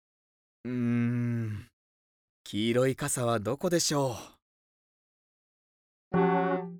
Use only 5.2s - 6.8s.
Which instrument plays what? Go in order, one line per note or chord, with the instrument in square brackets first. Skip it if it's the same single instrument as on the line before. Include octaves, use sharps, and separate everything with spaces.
[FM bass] F3 [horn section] F#3 A5 [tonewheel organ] C#4 F#4 [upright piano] G4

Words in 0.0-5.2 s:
うーん、黄色い傘はどこでしょう。